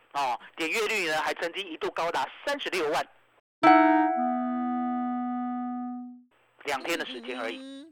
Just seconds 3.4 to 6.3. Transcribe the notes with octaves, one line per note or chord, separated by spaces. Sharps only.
D#4 E4 F#5
B3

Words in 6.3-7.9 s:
两天的时间而已。